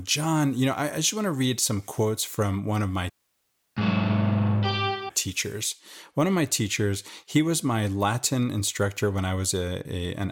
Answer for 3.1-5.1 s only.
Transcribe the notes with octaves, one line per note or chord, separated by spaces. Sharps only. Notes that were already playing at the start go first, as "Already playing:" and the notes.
G#2 F#3
G4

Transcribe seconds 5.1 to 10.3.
teachers. One of my teachers, he was my Latin instructor when I was a, a an